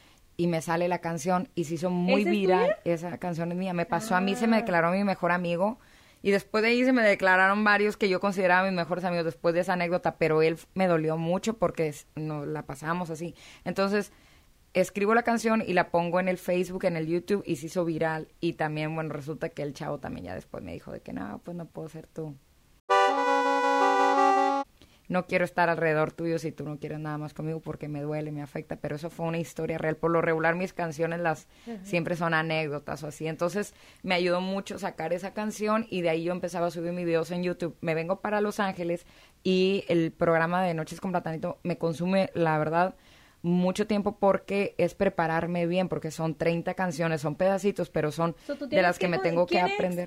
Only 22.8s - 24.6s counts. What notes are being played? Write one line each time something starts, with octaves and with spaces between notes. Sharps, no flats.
G4 B4 D5
C#4
B4
C#4
C#4
C#4
G4
C#4
G4
C#4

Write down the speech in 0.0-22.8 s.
y me sale la canción y se hizo muy viral. Esa canción es mía. Me pasó a mí, se me ah. declaró mi mejor amigo. Y después de ahí se me declararon varios que yo consideraba mis mejores amigos después de esa anécdota, pero él me dolió mucho porque nos la pasábamos así. Entonces, escribo la canción y la pongo en el Facebook, en el YouTube y se hizo viral. Y también, bueno, resulta que el chavo también ya después me dijo de que no, pues no puedo ser tú